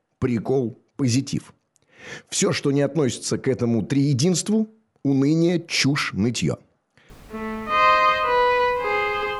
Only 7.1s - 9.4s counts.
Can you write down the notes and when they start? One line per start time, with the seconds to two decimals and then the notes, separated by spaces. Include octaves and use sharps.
7.31 A3
7.69 C5 D#5
8.25 B4
8.79 G#4 C5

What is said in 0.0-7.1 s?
прикол, позитив. Все, что не относится к этому триединству– уныние, чушь, нытье.